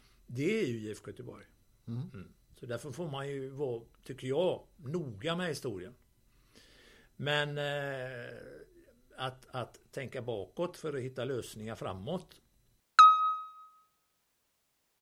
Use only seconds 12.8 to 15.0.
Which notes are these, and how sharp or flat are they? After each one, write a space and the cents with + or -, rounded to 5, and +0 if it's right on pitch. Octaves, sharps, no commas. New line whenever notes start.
D#6 +30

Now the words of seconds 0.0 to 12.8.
det är ju IFK Göteborg. Mm. Så därför får man ju vara, tycker jag, noga med historien. Men eh, att, att tänka bakåt för att hitta lösningar framåt